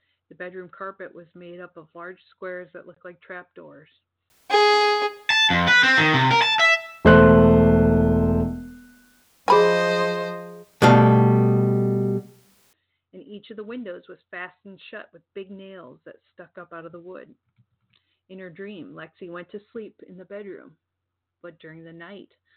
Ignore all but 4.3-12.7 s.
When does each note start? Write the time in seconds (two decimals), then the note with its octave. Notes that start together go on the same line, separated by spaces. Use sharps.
4.50 G#4
5.30 A5
5.50 F2
5.68 B4
5.83 C4
5.98 D#3
6.14 C3
6.31 A#4
6.42 A5
6.59 E5
7.05 E1 A3 C5 C6 F#6
9.48 F3 G#4 C5 D5 D#5 G#5 B5
10.82 B2 G3 A3 F5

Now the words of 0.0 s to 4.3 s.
The bedroom carpet was made up of large squares that looked like trapdoors,